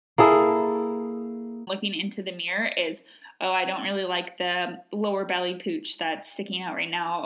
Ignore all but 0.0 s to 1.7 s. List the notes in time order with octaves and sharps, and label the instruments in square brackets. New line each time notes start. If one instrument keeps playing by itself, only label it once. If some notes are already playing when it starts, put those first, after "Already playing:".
[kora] A#3 E4 G#4 A4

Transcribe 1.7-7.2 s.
looking into the mirror is oh I don't really like the lower belly pooch that's sticking out right now.